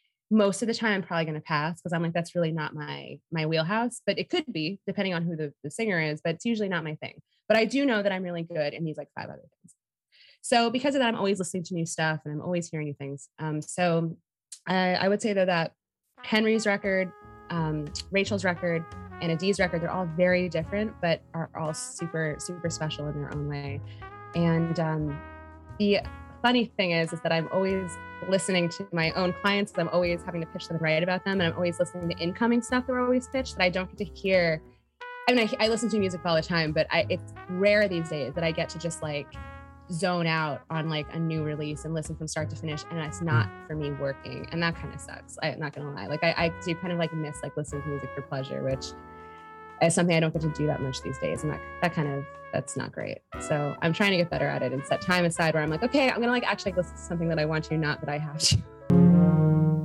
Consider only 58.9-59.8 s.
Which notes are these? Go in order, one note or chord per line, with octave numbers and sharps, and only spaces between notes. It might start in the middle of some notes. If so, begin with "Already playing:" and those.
Already playing: G2 C#3 F3
D#3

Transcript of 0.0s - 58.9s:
most of the time I'm probably going to pass because I'm like, that's really not my my wheelhouse. But it could be depending on who the, the singer is, but it's usually not my thing. But I do know that I'm really good in these like five other things. So because of that, I'm always listening to new stuff and I'm always hearing new things. Um, so uh, I would say though that Henry's record, um, Rachel's record, and Adi's record, they're all very different, but are all super, super special in their own way. And um, the funny thing is, is that I'm always listening to my own clients. I'm always having to pitch them and write about them. And I'm always listening to incoming stuff that we're always pitched that I don't get to hear. I mean, I, I listen to music all the time, but I, it's rare these days that I get to just like zone out on like a new release and listen from start to finish and it's hmm. not for me working and that kind of sucks i'm not gonna lie like I, I do kind of like miss like listening to music for pleasure which is something i don't get to do that much these days and that, that kind of that's not great so i'm trying to get better at it and set time aside where i'm like okay i'm gonna like actually listen to something that i want to not that i have to